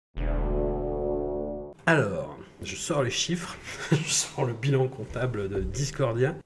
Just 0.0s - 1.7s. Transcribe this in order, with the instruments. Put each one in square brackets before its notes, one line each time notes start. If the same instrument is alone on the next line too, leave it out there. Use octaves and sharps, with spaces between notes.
[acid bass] E1 [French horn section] D2